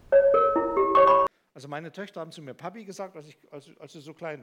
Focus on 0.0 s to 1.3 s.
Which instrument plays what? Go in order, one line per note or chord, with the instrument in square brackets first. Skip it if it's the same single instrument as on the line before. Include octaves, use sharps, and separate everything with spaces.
[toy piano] C#5
A#4
E4
G4
C#5 C#6
B5